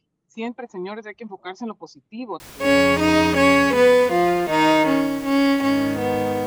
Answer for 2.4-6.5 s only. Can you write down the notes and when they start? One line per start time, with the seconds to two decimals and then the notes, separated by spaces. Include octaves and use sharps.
2.61 F2 C#3 C#4 C#5
2.99 D#4 D#5
3.36 C#4 C#5
3.74 B3 B4
4.12 F3 F4
4.49 D#3 D#4
4.87 C#4
5.25 C#4
5.62 G#2 D#3 C#4
5.99 B3